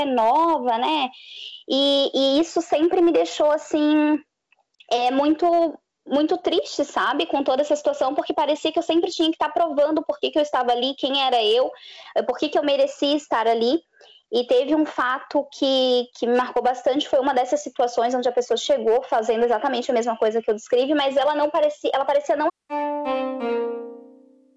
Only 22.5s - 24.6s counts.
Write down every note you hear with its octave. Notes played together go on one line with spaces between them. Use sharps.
D4
C4
A#3